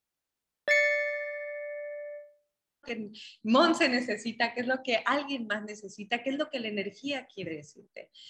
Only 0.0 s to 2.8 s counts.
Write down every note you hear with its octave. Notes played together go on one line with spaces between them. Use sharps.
D5 A6 C7 C#7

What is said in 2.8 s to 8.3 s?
que Monse necesita, qué es lo que alguien más necesita, qué es lo que la energía quiere decirte.